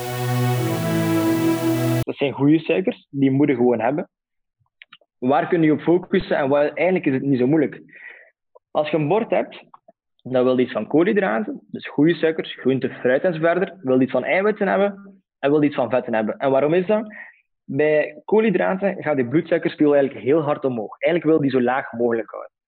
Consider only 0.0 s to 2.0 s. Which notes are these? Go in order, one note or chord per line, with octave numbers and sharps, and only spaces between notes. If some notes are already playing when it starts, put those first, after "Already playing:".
Already playing: B2 F#4
F#4
A2 E3 E4
B2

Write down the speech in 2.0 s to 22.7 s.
Dat zijn goede suikers, die moeten gewoon hebben. Waar kun je op focussen en eigenlijk is het niet zo moeilijk. Als je een bord hebt, dan wil je iets van koolhydraten, dus goede suikers, groente, fruit en zo verder. Wil je iets van eiwitten hebben en wil je iets van vetten hebben. En waarom is dat? Bij koolhydraten gaat de bloedsuikerspiegel eigenlijk heel hard omhoog. Eigenlijk wil die zo laag mogelijk houden.